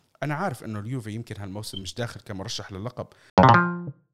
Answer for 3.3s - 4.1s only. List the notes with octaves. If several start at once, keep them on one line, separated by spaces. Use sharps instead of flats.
F#2
C3
A#2
F3